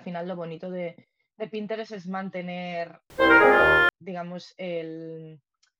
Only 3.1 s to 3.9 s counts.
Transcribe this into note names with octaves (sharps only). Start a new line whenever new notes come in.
C2 C5
A#4
A#2 G#3 C4 G#4
F4
D#2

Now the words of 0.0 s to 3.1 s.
final lo bonito de, de Pinterest es mantener,